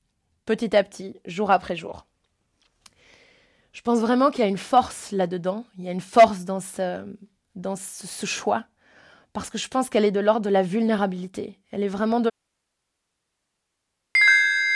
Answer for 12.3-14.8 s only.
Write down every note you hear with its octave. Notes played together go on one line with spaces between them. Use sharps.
C7
G#6
G6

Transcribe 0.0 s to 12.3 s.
petit à petit, jour après jour. Je pense vraiment qu'il y a une force là-dedans, il y a une force dans ce, choix, parce que je pense qu'elle est de l'ordre de la vulnérabilité, elle est vraiment de